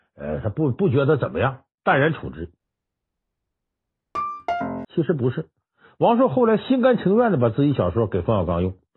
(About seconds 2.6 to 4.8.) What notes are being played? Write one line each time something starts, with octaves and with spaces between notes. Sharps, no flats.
D6
F5
F1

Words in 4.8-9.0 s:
其实不是，王朔后来心甘情愿的把自己小说给冯小刚用，